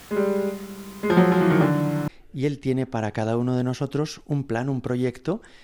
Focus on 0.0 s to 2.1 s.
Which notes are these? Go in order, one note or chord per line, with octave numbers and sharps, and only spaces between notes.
G#3
G3
G#3
F3
F#3
F3
E3
D#3
D3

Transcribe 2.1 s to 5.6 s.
y Él tiene para cada uno de nosotros un plan, un proyecto